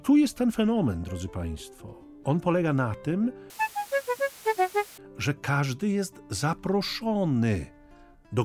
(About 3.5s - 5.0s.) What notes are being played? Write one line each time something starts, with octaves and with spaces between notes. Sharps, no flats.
A5
G#5
C#5
B4
C#5
A4
F#4
G#4